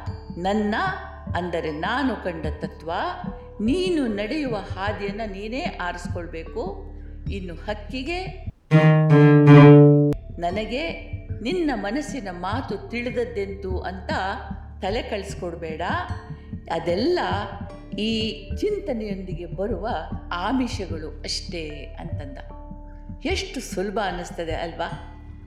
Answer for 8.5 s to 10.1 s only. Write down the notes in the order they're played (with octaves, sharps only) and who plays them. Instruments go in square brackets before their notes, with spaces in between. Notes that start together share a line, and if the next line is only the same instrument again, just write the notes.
[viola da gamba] D#3
D3
D3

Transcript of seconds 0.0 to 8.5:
ನನ್ನ ಅಂದರೆ ನಾನು ಕಂಡ ತತ್ವ. ನೀನು ನಡೆಯುವ ಹಾದಿಯನ್ನು ನೀನೇ ಆರಿಸ್ಕೊಳ್ಬೇಕು. ಇನ್ನು ಹಕ್ಕಿಗೆ,